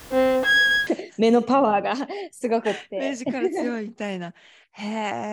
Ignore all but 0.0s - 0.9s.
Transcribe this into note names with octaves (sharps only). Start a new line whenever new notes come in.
C4
G#6